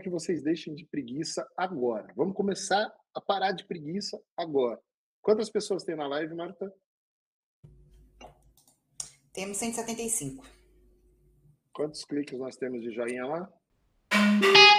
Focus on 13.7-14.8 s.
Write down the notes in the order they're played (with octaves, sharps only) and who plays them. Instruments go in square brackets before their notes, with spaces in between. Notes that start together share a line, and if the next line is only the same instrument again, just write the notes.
[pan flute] G#3
G4
[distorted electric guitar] G#4